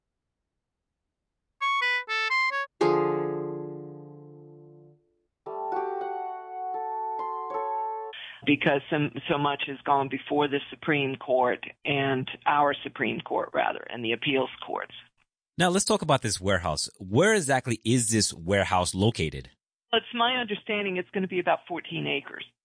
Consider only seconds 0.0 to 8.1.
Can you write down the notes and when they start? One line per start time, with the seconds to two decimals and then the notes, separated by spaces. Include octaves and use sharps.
1.62 C#6
1.82 B4
2.09 A4
2.30 C6
2.52 C#5
2.81 D3 F3 G#4 F5
5.46 G3 A3
5.72 F#4 G4
6.01 F#5
6.74 A4
7.19 C6
7.50 A4 C#5